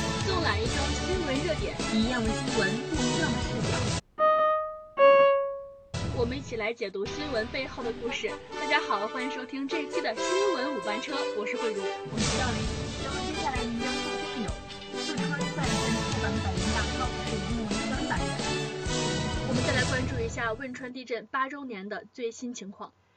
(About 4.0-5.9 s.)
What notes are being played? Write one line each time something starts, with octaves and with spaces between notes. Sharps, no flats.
D#5
C#5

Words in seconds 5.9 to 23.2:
我们一起来解读新闻背后的故事。大家好，欢迎收听这一期的新闻五班车，我是慧茹。我是赵琳。那么接下来您将收听的有：四川再现出版百元大钞是因为三百元，我们再来关注一下汶川地震八周年的最新情况。